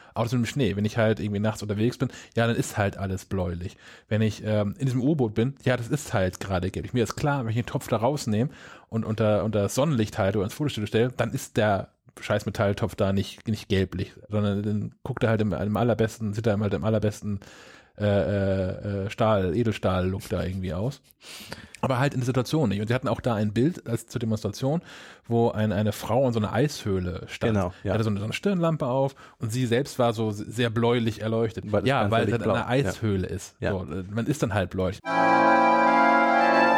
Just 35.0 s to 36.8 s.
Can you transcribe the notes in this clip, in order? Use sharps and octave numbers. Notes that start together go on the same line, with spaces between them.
A#2 F3 C#4 E4 G5
G5
F5
G5
A5
A5